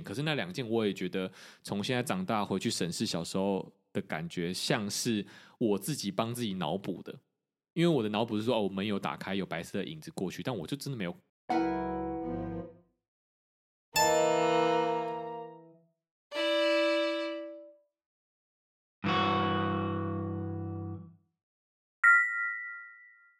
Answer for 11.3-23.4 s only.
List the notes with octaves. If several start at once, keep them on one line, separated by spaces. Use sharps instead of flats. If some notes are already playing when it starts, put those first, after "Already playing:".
C#2 F#3 E4 A#4 B4 F#5
G#1 F3 B3
E3 A#3 D#5 E5 A5 A#5
E4 D5
G2 E3 F#4
F6 A#6 B6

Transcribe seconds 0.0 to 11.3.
可是那两件，我也觉得从现在长大回去审视小时候的感觉，像是我自己帮自己脑补的。因为我的脑补是说，哦，门有打开，有白色的影子过去，但我就真的没有